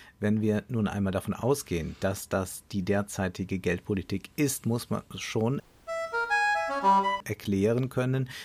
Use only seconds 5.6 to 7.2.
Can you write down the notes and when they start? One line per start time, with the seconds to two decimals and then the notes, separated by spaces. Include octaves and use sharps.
5.88 E5
6.13 A#4
6.30 G#5
6.55 E5
6.69 C#4
6.83 G3
7.03 B5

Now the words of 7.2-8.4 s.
erklären können,